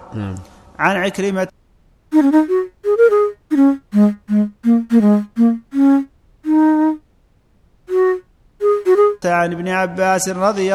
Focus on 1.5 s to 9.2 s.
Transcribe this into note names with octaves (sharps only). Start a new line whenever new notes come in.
D#4
C#4
D#4
F#4
G#4
A#4
G#4
D#4
C#4
G#3
G#3
A#3
A#3
G#3
A#3
C#4
D#4
F#4
G#4
F#4
G#4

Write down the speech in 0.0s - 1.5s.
نعم. عن عكرمة